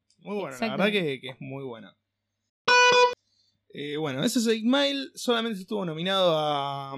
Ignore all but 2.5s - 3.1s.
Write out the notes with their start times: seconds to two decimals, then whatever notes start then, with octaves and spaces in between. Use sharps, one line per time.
2.68 B4
2.92 B4